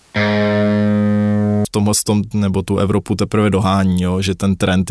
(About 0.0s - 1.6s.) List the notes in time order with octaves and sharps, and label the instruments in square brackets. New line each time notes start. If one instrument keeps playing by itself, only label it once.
[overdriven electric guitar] G#2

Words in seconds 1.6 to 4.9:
v tomhle tom, nebo tu Evropu teprve dohání, jo, že ten trend